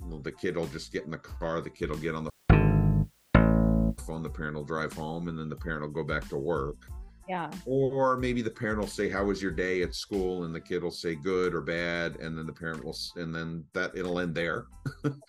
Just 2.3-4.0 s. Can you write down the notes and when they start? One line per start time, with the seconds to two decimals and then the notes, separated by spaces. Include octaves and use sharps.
2.49 G#1 D3
3.34 A1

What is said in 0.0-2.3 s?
Well, the kid will just get in the car, the kid will get on the